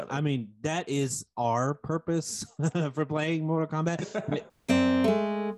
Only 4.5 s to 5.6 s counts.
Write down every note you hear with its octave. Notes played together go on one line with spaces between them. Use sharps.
F#2 C4 D5
G#3 A3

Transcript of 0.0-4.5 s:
other. I mean, that is our purpose for playing Mortal Kombat.